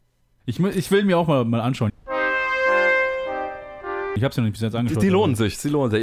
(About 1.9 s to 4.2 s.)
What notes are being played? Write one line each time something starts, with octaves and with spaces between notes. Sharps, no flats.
C4 D#4 G4 C5
G3 D4 F4
C4 D#4 G4 D5
D4 F4 G4